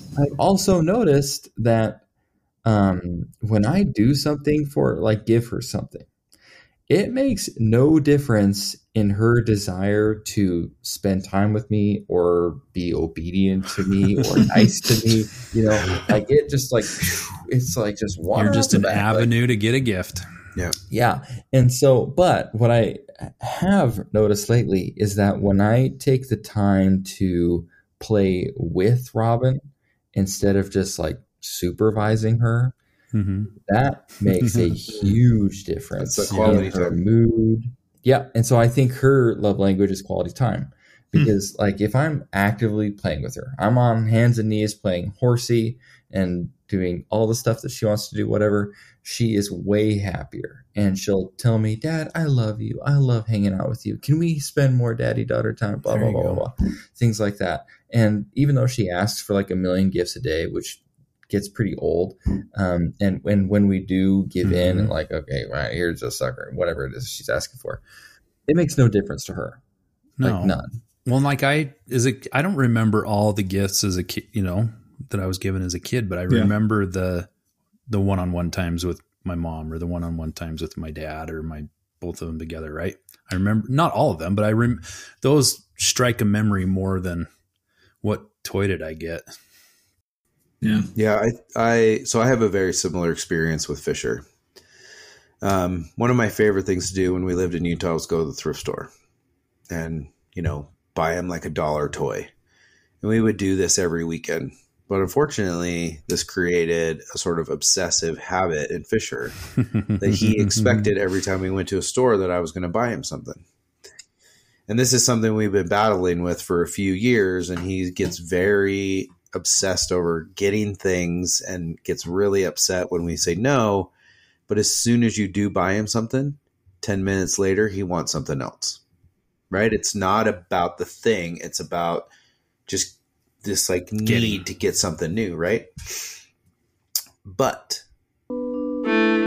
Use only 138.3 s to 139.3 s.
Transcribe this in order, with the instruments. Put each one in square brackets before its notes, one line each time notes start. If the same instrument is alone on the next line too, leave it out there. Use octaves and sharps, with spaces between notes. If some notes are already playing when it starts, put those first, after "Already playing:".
Already playing: [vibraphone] B3 D4 B4
D4
[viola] A3 [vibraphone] E4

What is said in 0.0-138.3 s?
I've, I've also noticed that um, when I do something for, like, give her something, it makes no difference in her desire to spend time with me or be obedient to me or nice to me. You know, like it just like it's like just water. You're just an back. Like, avenue to get a gift. Yeah. Yeah. And so, but what I have noticed lately is that when I take the time to play with Robin instead of just like supervising her, hmm that makes a huge difference That's a quality in her time. mood. Yeah. And so I think her love language is quality time. Hmm. Because like if I'm actively playing with her, I'm on hands and knees playing horsey and doing all the stuff that she wants to do, whatever, she is way happier. And she'll tell me, Dad, I love you. I love hanging out with you. Can we spend more daddy daughter time? Blah, There blah, blah, blah, blah. Things like that. And even though she asks for like a million gifts a day, which gets pretty old, um, and when when we do give in and like, okay, right, here's a sucker, whatever it is she's asking for, it makes no difference to her. No. Like none. Well, like I is it I don't remember all the gifts as a kid, you know, that I was given as a kid, but I Yeah. remember the the one-on-one times with my mom or the one-on-one times with my dad or my both of them together, right? I remember not all of them, but I rem those strike a memory more than what toy did I get. Yeah. Yeah, I, I so I have a very similar experience with Fisher. Um, one of my favorite things to do when we lived in Utah was go to the thrift store, and you know buy him like a dollar toy, and we would do this every weekend. But unfortunately, this created a sort of obsessive habit in Fisher that he expected every time we went to a store that I was going to buy him something. And this is something we've been battling with for a few years, and he gets very obsessed over getting things and gets really upset when we say no. But as soon as you do buy him something, 10 minutes later, he wants something else. Right? It's not about the thing, it's about just this like need to get something new, right? But